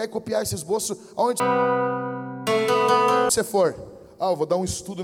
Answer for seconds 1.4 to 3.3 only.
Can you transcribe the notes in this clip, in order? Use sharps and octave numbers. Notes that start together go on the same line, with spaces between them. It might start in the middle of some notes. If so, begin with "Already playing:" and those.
Already playing: C3 G3 B3
A3
B3
B3
C4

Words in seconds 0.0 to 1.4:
e copiar esse esboço aonde